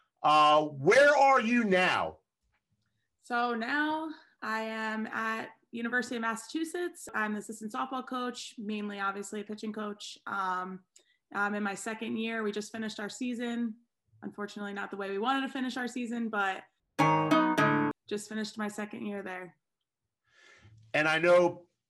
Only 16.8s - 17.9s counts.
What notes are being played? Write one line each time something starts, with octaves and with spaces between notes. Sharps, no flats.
G#2 D#3 C#5 G#5
F#3 B3 D#4
A2 D3 G#3